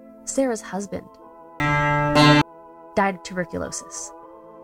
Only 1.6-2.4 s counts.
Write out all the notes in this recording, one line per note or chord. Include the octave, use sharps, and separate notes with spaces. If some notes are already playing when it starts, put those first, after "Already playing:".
Already playing: D3
D3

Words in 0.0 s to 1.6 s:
Sarah's husband,